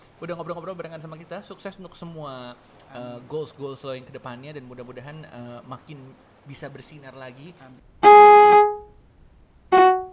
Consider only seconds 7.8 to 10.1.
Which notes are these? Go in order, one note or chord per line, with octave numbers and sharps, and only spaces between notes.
G#4
F#4